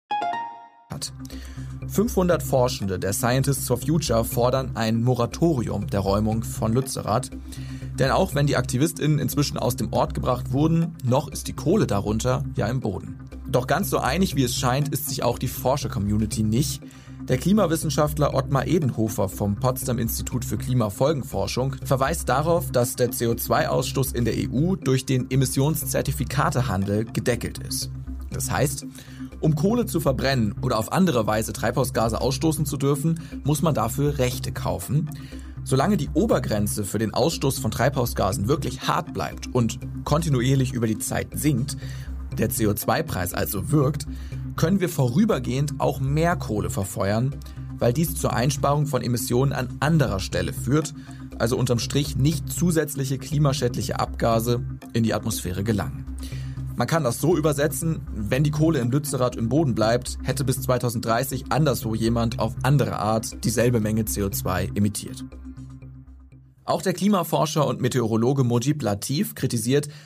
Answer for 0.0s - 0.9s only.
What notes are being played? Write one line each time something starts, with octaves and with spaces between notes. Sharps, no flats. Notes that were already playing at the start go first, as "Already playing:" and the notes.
G#5
F5
A#5